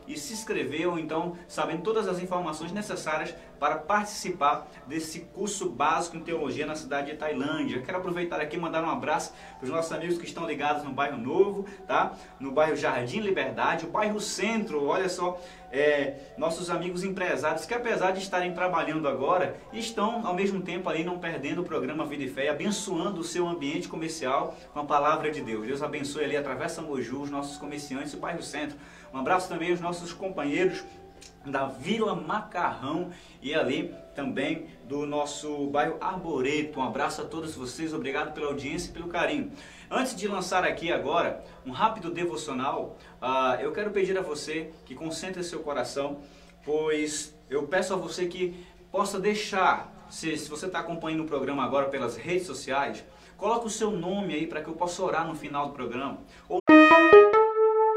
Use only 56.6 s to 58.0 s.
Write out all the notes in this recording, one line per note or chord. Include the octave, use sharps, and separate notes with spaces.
D#4 D#5
E4
G#4
A4